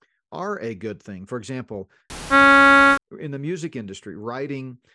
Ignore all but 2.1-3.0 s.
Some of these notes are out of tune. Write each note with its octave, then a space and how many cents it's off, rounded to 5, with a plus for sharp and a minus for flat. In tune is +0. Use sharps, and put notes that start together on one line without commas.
C#4 +0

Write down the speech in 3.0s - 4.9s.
in the music industry, writing